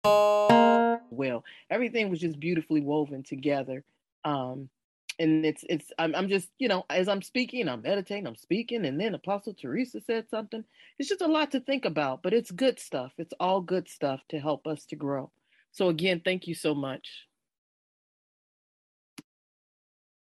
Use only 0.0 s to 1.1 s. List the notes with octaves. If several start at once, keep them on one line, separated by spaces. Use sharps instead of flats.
G#3
A#3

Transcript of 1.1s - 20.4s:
well. Everything was just beautifully woven together. Um, and it's it's I'm, I'm just you know as i'm speaking i'm meditating i'm speaking and then apostle teresa said something. It's just a lot to think about but it's good stuff. It's all good stuff to help us to grow. So again thank you so much.